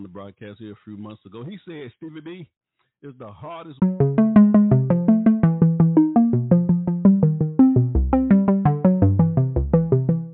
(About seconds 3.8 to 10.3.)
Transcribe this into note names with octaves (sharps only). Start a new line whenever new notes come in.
F#3
C#3
A3
G#3
G#3
C3
F3
A3
A3
E3
E3
E3
D#4
A#3
B2
F3
F3
F3
G3
D#3
D#3
C4
B2
C2
C4
G3
G3
D3
F#3
G2
E3
C3
C#2
E3
C3
E3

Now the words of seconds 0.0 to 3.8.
the broadcast here a few months ago. He said Stevie B is the hardest